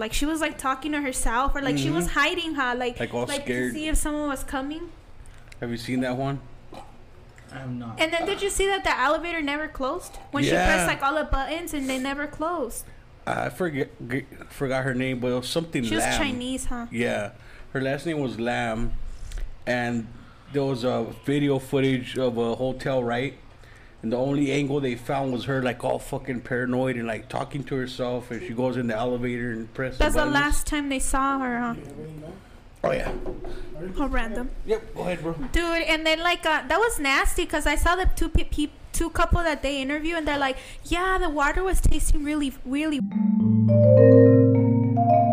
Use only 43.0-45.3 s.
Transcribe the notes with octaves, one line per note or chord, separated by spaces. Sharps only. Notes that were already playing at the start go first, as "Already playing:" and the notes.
Already playing: G3
A3
A2
A2 D5
C5
C4 A#4
A#4
C3
A#3
A#3
F5
A#3 D#5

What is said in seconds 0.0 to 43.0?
Like she was like talking to herself or like she was hiding her like Mm-hmm. Like, scared. to see if someone was coming. Have you seen that one? I have not. And then did you see that the elevator never closed? When she pressed like all the buttons and they never closed. I forget g- forgot her name, but it was something. She was Lam. Chinese, huh? Yeah, her last name was Lam, and there was a video footage of a hotel, right? And the only angle they found was her like all fucking paranoid and like talking to herself, and she goes in the elevator and presses. That's the buttons. last time they saw her, huh? Oh yeah. How random. Yep. Go ahead, bro. dude and then like uh, that was nasty because i saw the two pe- pe- two couple that they interview and they're like yeah the water was tasting really really